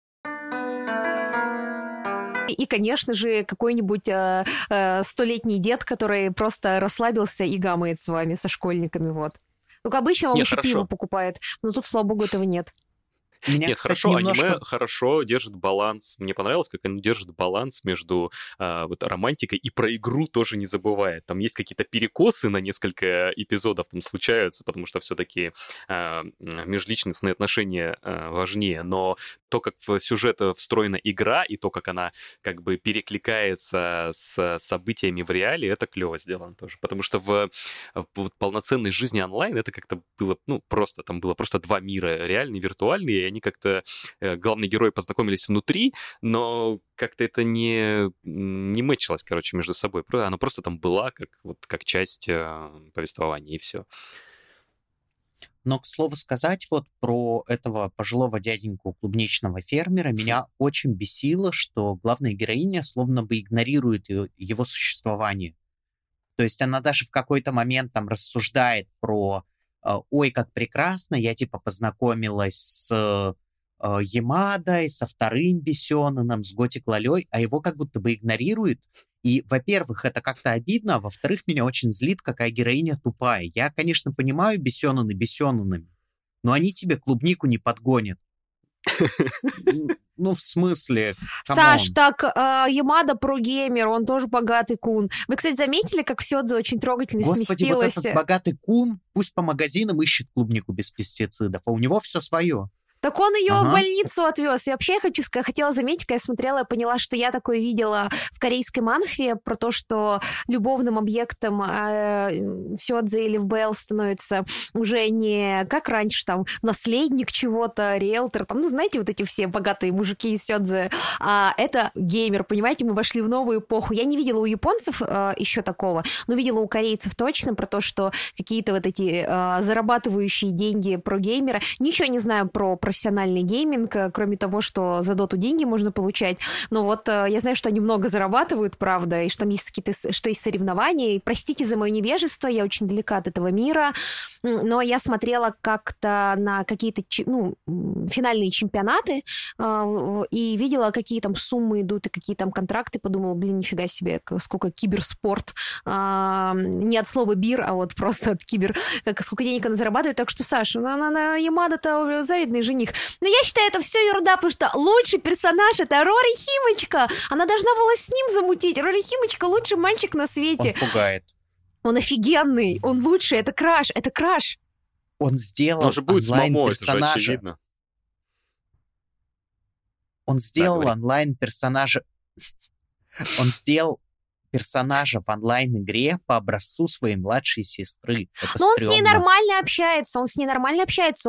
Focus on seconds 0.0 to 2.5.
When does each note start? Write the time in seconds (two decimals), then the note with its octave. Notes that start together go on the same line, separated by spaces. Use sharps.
0.25 D4
0.52 B3
0.87 A3
1.04 E4
1.17 F#5
1.33 A#3
2.05 G3
2.35 B4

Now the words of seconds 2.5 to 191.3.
и, конечно же, какой-нибудь э, э, столетний дед, который просто расслабился и гамает с вами, со школьниками, вот. Только обычно он Не, еще хорошо. пиво покупает, но тут, слава богу, этого нет. Меня, Нет, кстати, хорошо, немножко... аниме хорошо держит баланс. Мне понравилось, как оно держит баланс между а, вот романтикой и про игру тоже не забывает. Там есть какие-то перекосы на несколько эпизодов там случаются, потому что все-таки межличностные отношения а, важнее. Но то, как в сюжет встроена игра и то, как она как бы перекликается с событиями в реале, это клево сделано тоже. Потому что в, в вот полноценной жизни онлайн это как-то было, ну, просто, там было просто два мира, реальный, виртуальный, и они как-то, э, главные герои познакомились внутри, но как-то это не, не мэчилось, короче, между собой. Оно просто там была как, вот, как часть э, повествования, и все. Но, к слову сказать, вот про этого пожилого дяденьку клубничного фермера меня очень бесило, что главная героиня словно бы игнорирует его, существование. То есть она даже в какой-то момент там рассуждает про «Ой, как прекрасно, я типа познакомилась с э, Ямадой, со вторым Бесеныном, с Готик Лалей», а его как будто бы игнорирует. И, во-первых, это как-то обидно, а во-вторых, меня очень злит, какая героиня тупая. Я, конечно, понимаю Бесенаны Бесенанами, но они тебе клубнику не подгонят. Ну, в смысле, Саш, так э, Ямада про геймер, он тоже богатый кун. Вы, кстати, заметили, как Сёдзе очень трогательно Господи, вот сместилась? этот богатый кун пусть по магазинам ищет клубнику без пестицидов, а у него все свое. Так он ее Ага. в больницу отвез. И вообще я хочу сказать, хотела заметить, когда я смотрела, я поняла, что я такое видела в корейской манхве про то, что любовным объектом э, в Сёдзе или в БЛ становится уже не как раньше, там, наследник чего-то, риэлтор, там, ну, знаете, вот эти все богатые мужики из Сёдзе, а это геймер, понимаете, мы вошли в новую эпоху. Я не видела у японцев э, еще такого, но видела у корейцев точно про то, что какие-то вот эти э, зарабатывающие деньги про геймера. Ничего не знаю про профессиональный гейминг, э, кроме того, что за доту деньги можно получать. Но вот э, я знаю, что они много зарабатывают, правда, и что там есть какие-то, что есть соревнования. И простите за мое невежество, я очень далека от этого мира, но я смотрела как-то на какие-то ну, финальные чемпионаты э, и видела, какие там суммы идут и какие там контракты. Подумала, блин, нифига себе, сколько киберспорт. Не от слова бир, а вот просто от кибер. Сколько денег она зарабатывает. Так что, Саша, она, она, Ямада-то завидный жених. Но я считаю, это все ерунда, потому что лучший персонаж это Рори Химочка. Она должна была с ним замутить. Рори Химочка лучший мальчик на Он свете. пугает. Он офигенный, он лучший, это краш, это краш. Он сделал Он же будет онлайн-персонажа. очевидно. Он сделал говори. онлайн-персонажа... Он сделал персонажа в онлайн-игре по образцу своей младшей сестры. Это Но он стрёмно. с ней нормально общается, он с ней нормально общается.